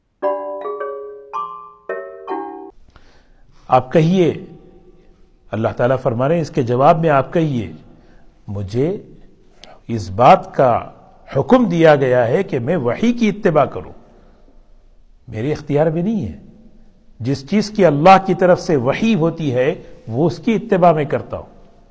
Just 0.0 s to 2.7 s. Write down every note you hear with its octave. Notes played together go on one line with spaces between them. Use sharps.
D4 G4 D5 F#5 B5
G#4 F5
G#4 C#5
A5 C6 D6
G4 A#4 C#5 E5
D4 E4 G4 F#5 A5 C#6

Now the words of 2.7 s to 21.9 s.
آپ کہیے، اللہ تعالیٰ فرما رہے ہیں، اس کے جواب میں آپ کہیے، مجھے اس بات کا حکم دیا گیا ہے کہ میں وحی کی اتباع کروں۔ میرے اختیار میں نہیں ہے۔ جس چیز کی اللہ کی طرف سے وحی ہوتی ہے، وہ اس کی اتباع میں کرتا ہوں۔